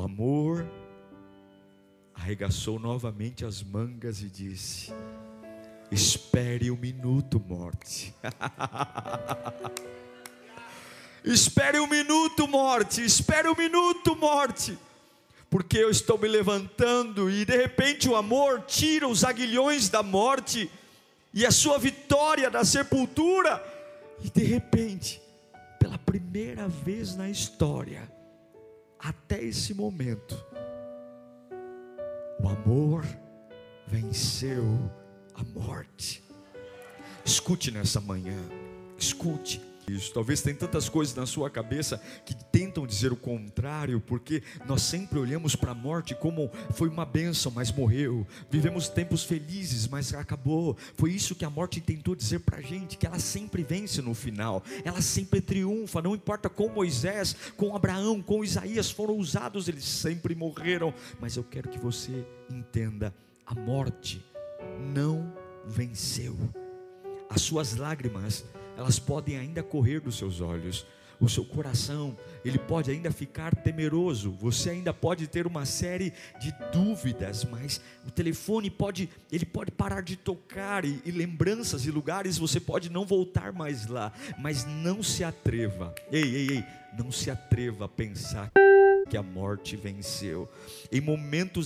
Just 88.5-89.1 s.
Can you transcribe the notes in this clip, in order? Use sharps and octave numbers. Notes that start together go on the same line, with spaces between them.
G4